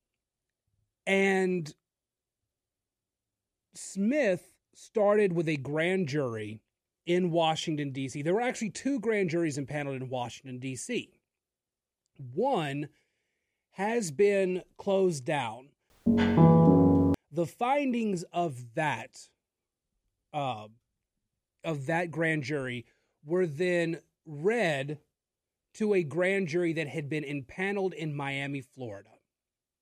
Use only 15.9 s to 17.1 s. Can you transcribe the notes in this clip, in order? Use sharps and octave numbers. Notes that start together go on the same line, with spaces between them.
F#1
E3
F#2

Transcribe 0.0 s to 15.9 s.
And Smith started with a grand jury in Washington, D.C. There were actually two grand juries impaneled in Washington, D.C. One has been closed down.